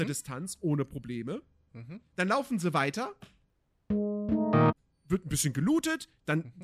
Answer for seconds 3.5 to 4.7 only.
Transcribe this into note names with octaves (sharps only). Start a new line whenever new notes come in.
G#3
A3 D#4
A#2 D#3